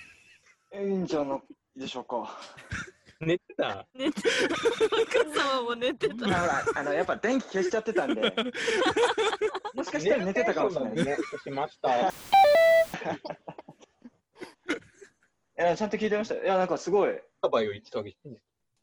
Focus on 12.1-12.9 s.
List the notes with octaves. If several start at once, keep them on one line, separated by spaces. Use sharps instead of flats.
G5
D5
E5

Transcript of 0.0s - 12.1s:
あ、いいんじゃないでしょうか。寝てた？寝てた。若様も寝てあた。ほら、あの、やっぱ電気消しちゃってたんで、もしかしたら寝てたかもしれない。ね。しました。